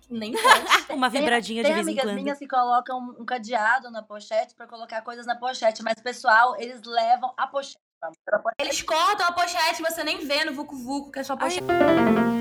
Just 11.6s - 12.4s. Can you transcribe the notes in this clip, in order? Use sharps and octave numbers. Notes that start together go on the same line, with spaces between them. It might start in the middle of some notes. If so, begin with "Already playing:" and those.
Already playing: C3
F4
D4
C3 F3 E4
A#3
A3
A#3